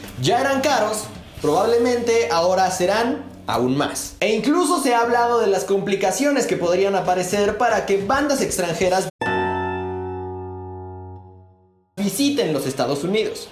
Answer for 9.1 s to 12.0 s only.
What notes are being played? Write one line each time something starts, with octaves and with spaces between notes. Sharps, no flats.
F#2 A5